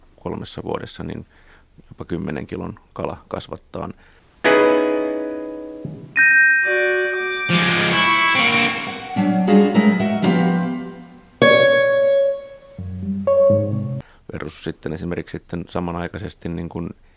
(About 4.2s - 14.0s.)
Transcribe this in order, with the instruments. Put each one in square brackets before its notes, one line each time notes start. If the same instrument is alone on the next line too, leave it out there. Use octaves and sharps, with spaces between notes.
[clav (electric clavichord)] B3 C#4 D#4 E4 G#4 B4
[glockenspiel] G6 A#6 D#7
[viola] F#4 D5
D6
[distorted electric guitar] F3 G#3
[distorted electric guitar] E4 [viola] C#6
[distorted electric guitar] A#3 C4 [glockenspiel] D7
[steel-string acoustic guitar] F#5
F#3 C#4 D4
G3 C#4 D4 F4 F#4 G#4
F#3 G#3 A3 E4 A#4
F#4 A#4 D#5 E5
F3 G3 A#3 B3 F4 G4
C#5
[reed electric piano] F#2
G3
C#5
G#2
C3